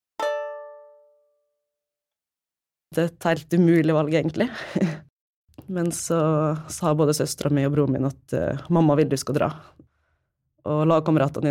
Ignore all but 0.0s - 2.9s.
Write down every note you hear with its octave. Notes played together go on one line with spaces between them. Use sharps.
A4 D5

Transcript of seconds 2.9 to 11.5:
til et helt umulig valg, egentlig. Men så sa både søstera mi og broren min at uh, mamma vil du skal dra. Og lagkameratene